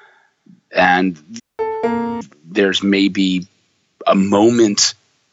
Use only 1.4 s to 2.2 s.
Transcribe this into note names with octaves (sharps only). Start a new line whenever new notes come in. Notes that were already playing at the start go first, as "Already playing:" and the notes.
A4
A#3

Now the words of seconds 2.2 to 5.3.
there's maybe a moment